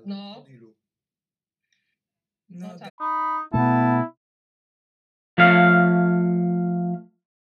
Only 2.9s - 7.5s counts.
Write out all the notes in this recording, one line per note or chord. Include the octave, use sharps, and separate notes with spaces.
D#4 B5
B2 A3 B3 E4 A5
F3 A3 C#5 F5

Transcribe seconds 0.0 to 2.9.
No. Od ilu. No, No tak.